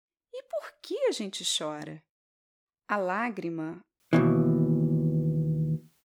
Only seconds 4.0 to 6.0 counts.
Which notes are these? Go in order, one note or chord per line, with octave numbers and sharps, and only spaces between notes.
D#2 B2 E3